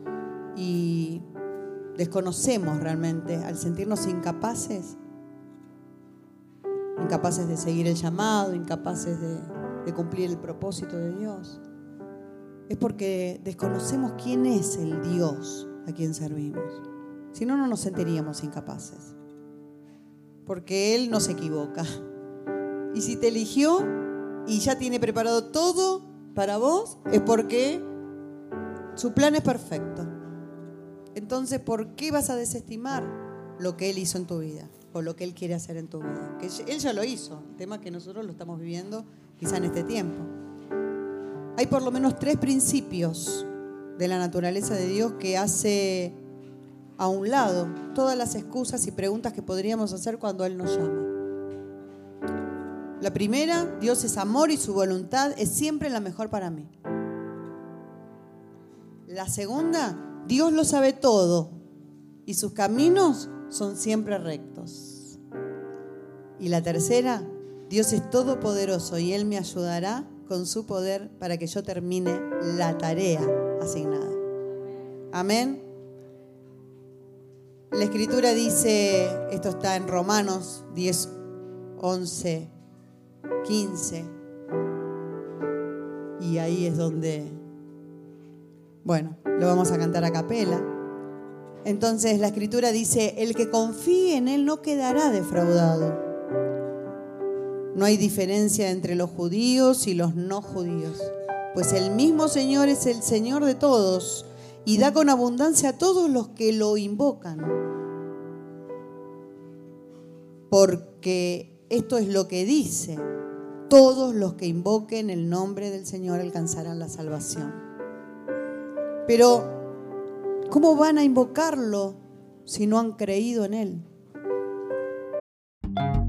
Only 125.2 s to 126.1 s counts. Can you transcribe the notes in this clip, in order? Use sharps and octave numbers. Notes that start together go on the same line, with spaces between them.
G2
C#3 F5
F#1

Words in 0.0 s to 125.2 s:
Y desconocemos realmente, al sentirnos incapaces, incapaces de seguir el llamado, incapaces de, cumplir el propósito de Dios, es porque desconocemos quién es el Dios a quien servimos. Si no, no nos sentiríamos incapaces. Porque Él no se equivoca. Y si te eligió y ya tiene preparado todo para vos, es porque su plan es perfecto. Entonces, ¿por qué vas a desestimar lo que Él hizo en tu vida o lo que Él quiere hacer en tu vida. Que Él ya lo hizo, el tema que nosotros lo estamos viviendo quizá en este tiempo. Hay por lo menos tres principios de la naturaleza de Dios que hace a un lado todas las excusas y preguntas que podríamos hacer cuando Él nos llama. La primera, Dios es amor y su voluntad es siempre la mejor para mí. La segunda, Dios lo sabe todo y sus caminos son siempre rectos. Y la tercera, Dios es todopoderoso y Él me ayudará con su poder para que yo termine la tarea asignada. Amén. La escritura dice, esto está en Romanos 10, 11, 15. Y ahí es donde, bueno, lo vamos a cantar a capela. Entonces la escritura dice, el que confíe en Él no quedará defraudado. No hay diferencia entre los judíos y los no judíos, pues el mismo Señor es el Señor de todos y da con abundancia a todos los que lo invocan. Porque esto es lo que dice, todos los que invoquen el nombre del Señor alcanzarán la salvación. Pero, ¿cómo van a invocarlo si no han creído en Él?